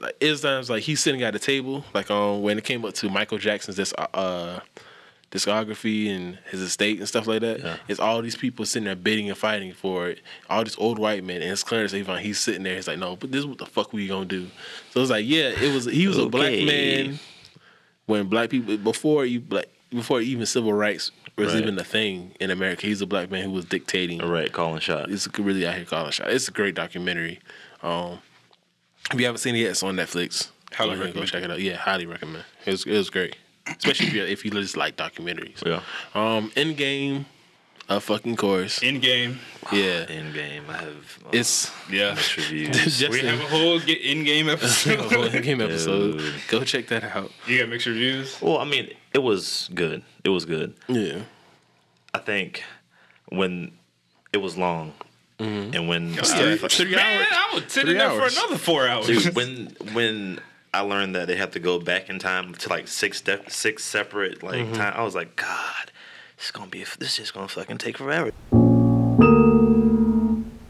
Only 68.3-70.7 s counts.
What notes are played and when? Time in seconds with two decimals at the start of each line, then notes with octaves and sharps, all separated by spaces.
68.52 A#1 C#4
69.18 D2 A3 A#3 D#6 E7